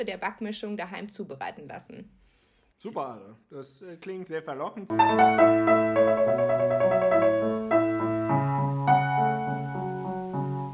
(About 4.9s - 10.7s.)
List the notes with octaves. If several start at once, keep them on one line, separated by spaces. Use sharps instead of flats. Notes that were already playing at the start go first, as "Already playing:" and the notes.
Already playing: A2
A5
A3
F#5
A2 E5
A3 E5
A3 C#5
E5
C#5
B2 E5
C#5
E5
B2 C#5
E5
F#3 C#5
E5
C#5
A2 E5
C#5
A3
A2 E5
A2
C#3
C#3
C#3 F#5
A3
C#3
F#3
F#3
C#3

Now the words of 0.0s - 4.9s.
der Backmischung daheim zubereiten lassen. Super, also. das äh, klingt sehr verlockend.